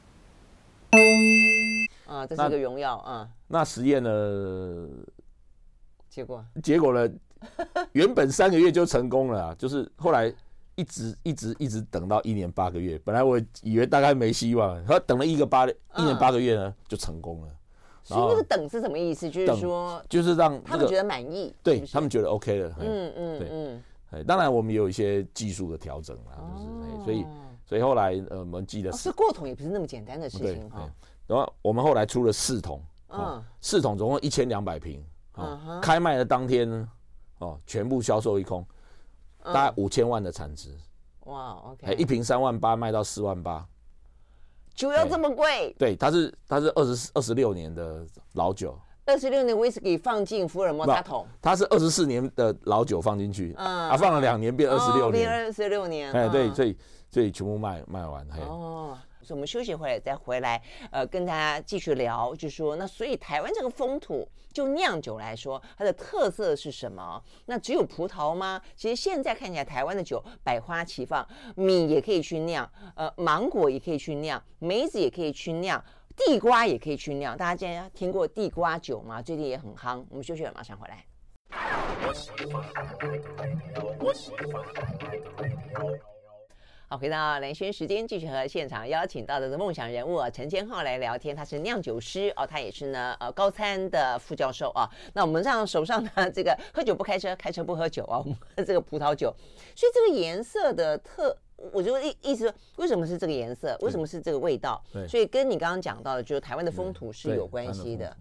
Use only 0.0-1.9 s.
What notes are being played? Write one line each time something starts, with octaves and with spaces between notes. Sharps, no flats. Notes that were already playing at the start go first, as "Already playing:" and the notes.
A3 C7 E7